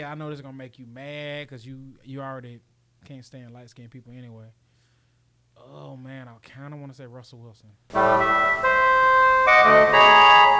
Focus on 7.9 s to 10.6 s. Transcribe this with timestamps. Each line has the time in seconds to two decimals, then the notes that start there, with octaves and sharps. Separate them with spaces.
7.94 A2 G3 A3
8.20 E5
8.63 C5
9.47 D#5 F#5 D6
9.65 D2 A3 D#5
9.93 G#4 C#5 A#5 B5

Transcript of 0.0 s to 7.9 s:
I know this is gonna make you mad because you you already can't stand light skinned people anyway. Oh man, I kind of want to say Russell Wilson.